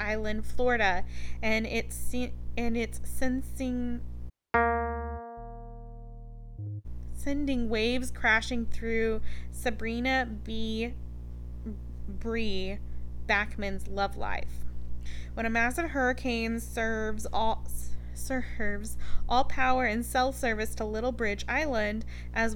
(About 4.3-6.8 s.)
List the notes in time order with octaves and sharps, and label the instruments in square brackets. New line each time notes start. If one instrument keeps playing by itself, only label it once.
[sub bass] D2 [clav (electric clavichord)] A#3
[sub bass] D#1
G#2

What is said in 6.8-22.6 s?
sending waves crashing through Sabrina B. Bree Beckham's love life. When a massive hurricane serves all serves all power and cell service to Little Bridge Island, as